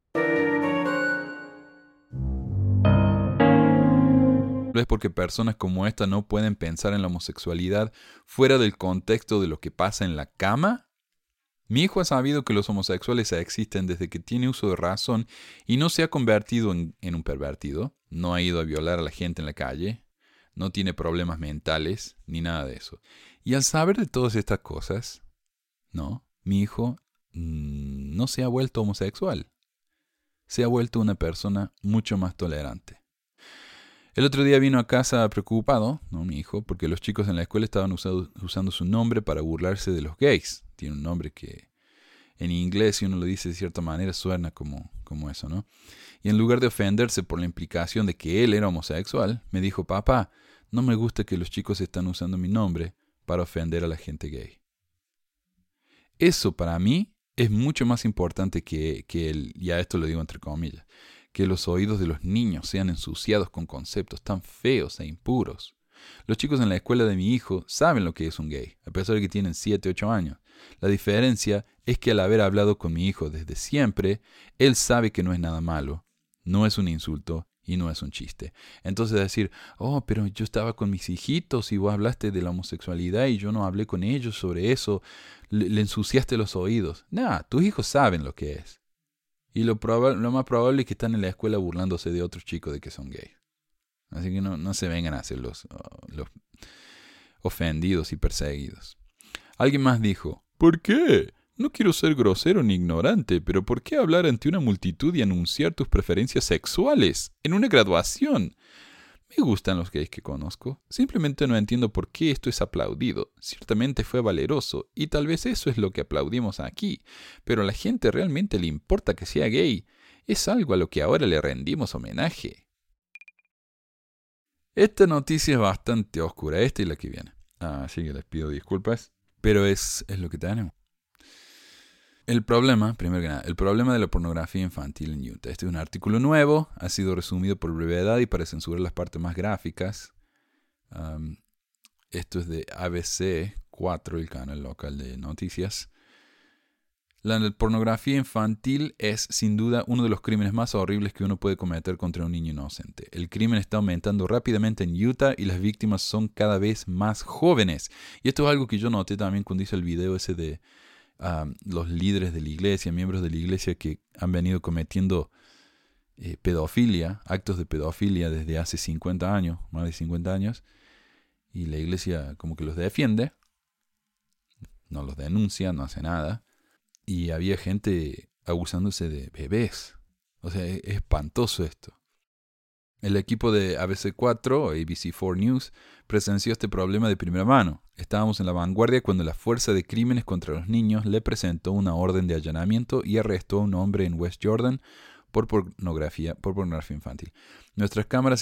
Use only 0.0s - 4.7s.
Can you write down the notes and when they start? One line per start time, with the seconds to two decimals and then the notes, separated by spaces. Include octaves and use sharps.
0.15 D3 E3 G3 E4 A#4 B4 D5
0.36 G2 D3 A#5
0.62 F2 C#5 A#5
0.86 G#4 C5 F#6
2.13 C2
2.48 G1
2.85 C2 D#5
3.40 G#1 D#3 A#3 C4 C#4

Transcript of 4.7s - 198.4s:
vez porque personas como esta no pueden pensar en la homosexualidad fuera del contexto de lo que pasa en la cama mi hijo ha sabido que los homosexuales existen desde que tiene uso de razón y no se ha convertido en, un pervertido, no ha ido a violar a la gente en la calle, no tiene problemas mentales, ni nada de eso. Y al saber de todas estas cosas, no, mi hijo mm, no se ha vuelto homosexual, se ha vuelto una persona mucho más tolerante. El otro día vino a casa preocupado, ¿no? mi hijo, porque los chicos en la escuela estaban usando su nombre para burlarse de los gays tiene un nombre que en inglés, si uno lo dice de cierta manera, suena como, como eso, ¿no? Y en lugar de ofenderse por la implicación de que él era homosexual, me dijo, papá, no me gusta que los chicos están usando mi nombre para ofender a la gente gay. Eso para mí es mucho más importante que, que el, ya esto lo digo entre comillas, que los oídos de los niños sean ensuciados con conceptos tan feos e impuros. Los chicos en la escuela de mi hijo saben lo que es un gay, a pesar de que tienen 7, 8 años. La diferencia es que al haber hablado con mi hijo desde siempre, él sabe que no es nada malo, no es un insulto y no es un chiste. Entonces decir, oh, pero yo estaba con mis hijitos y vos hablaste de la homosexualidad y yo no hablé con ellos sobre eso, le, ensuciaste los oídos. Nah, tus hijos saben lo que es. Y lo, lo más probable es que están en la escuela burlándose de otros chicos de que son gays. Así que no, no se vengan a hacer los, los ofendidos y perseguidos. Alguien más dijo, ¿Por qué? No quiero ser grosero ni ignorante, pero ¿por qué hablar ante una multitud y anunciar tus preferencias sexuales en una graduación? Me gustan los gays que conozco. Simplemente no entiendo por qué esto es aplaudido. Ciertamente fue valeroso, y tal vez eso es lo que aplaudimos aquí. Pero a la gente realmente le importa que sea gay. Es algo a lo que ahora le rendimos homenaje. Esta noticia es bastante oscura, esta y la que viene. Así que les pido disculpas. Pero es, es lo que tenemos. El problema, primero que nada, el problema de la pornografía infantil en Utah. Este es un artículo nuevo, ha sido resumido por brevedad y para censurar las partes más gráficas. esto es de ABC 4, el canal local de noticias. La pornografía infantil es sin duda uno de los crímenes más horribles que uno puede cometer contra un niño inocente. El crimen está aumentando rápidamente en Utah y las víctimas son cada vez más jóvenes. Y esto es algo que yo noté también cuando hice el video ese de ah, los líderes de la iglesia, miembros de la iglesia que han venido cometiendo eh, pedofilia, actos de pedofilia desde hace 50 años, más de 50 años. Y la iglesia como que los defiende, no los denuncia, no hace nada y había gente abusándose de bebés. O sea, es espantoso esto. El equipo de ABC4, ABC4 News, presenció este problema de primera mano. Estábamos en la vanguardia cuando la Fuerza de Crímenes contra los Niños le presentó una orden de allanamiento y arrestó a un hombre en West Jordan por pornografía, por pornografía infantil. Nuestras cámaras